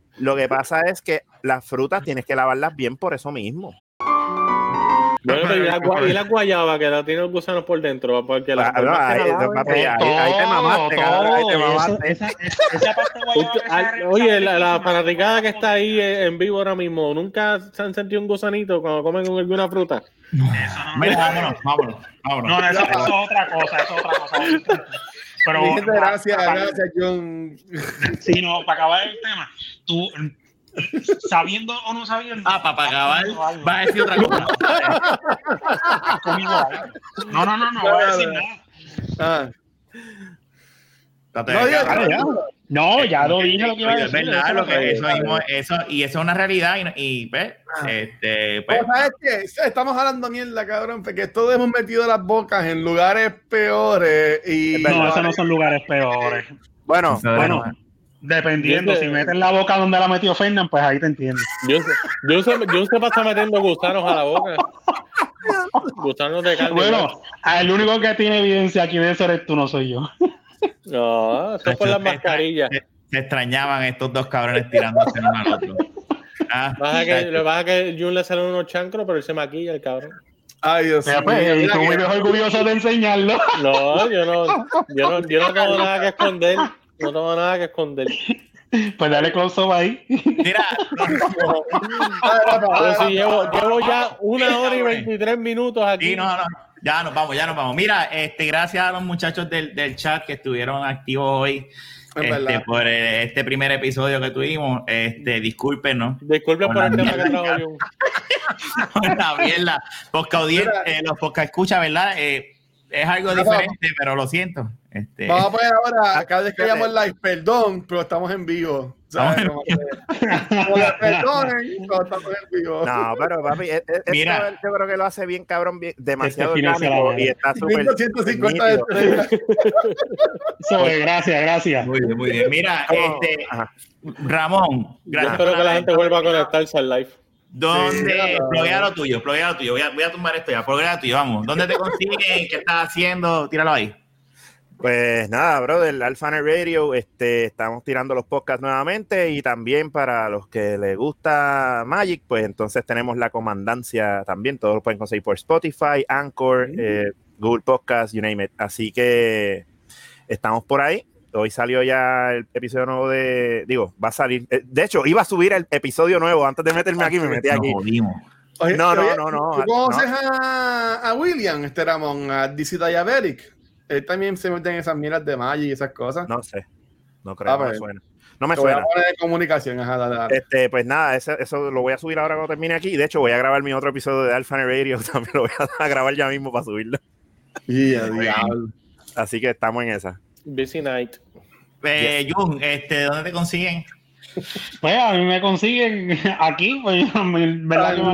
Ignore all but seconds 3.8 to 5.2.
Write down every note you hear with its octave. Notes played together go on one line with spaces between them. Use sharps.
C#6
D4 C6 D6
F#3
D6
B3 B5 C#6
C#3 A#5
B5
C4 A#5 C6